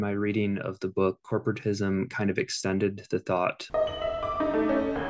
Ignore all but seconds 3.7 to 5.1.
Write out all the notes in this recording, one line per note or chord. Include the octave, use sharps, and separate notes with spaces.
D#5
F#7
E5
D6
D#4
A3
C#4
D#2